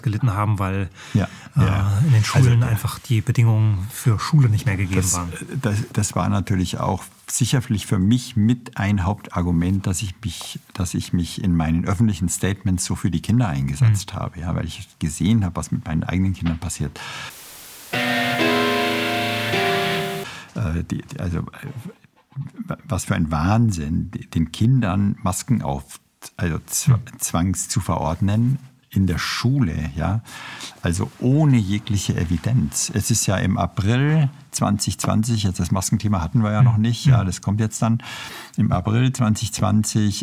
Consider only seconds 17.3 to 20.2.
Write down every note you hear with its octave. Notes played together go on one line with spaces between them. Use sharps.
B2 B3 C4 C#5 D5 F5
A2 B3 E4 G#4 C5
E3 G3 G#3 D6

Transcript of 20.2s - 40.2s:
Äh, die, also was für ein Wahnsinn, den Kindern Masken auf, also zwangs zu verordnen in der Schule, ja, also ohne jegliche Evidenz. Es ist ja im April 2020, jetzt das Maskenthema hatten wir ja noch nicht, ja, das kommt jetzt dann. Im April 2020